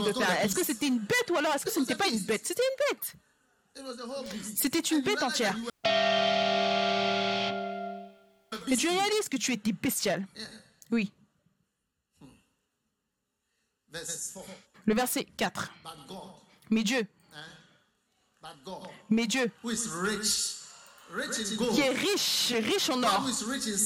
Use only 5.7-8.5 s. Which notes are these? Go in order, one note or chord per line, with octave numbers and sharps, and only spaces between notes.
G3 C#4 G4 E5 F5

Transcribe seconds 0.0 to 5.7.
de faire? Est-ce que c'était une bête ou alors est-ce que ce n'était pas une bête? C'était une bête. C'était une bête entière.